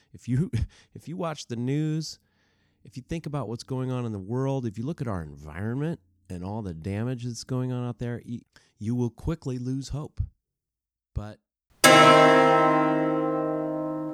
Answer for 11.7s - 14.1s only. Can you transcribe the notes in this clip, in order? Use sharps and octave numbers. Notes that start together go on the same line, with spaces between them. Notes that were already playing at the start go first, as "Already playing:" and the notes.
D#3 C4 E4